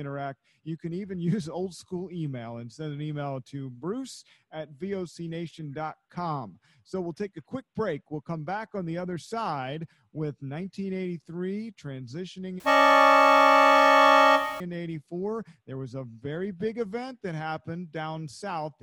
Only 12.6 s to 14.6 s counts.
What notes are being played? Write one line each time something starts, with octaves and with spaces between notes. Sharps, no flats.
C#4 D5 D#5 A5 C#6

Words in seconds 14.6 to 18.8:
in 84. There was a very big event that happened down south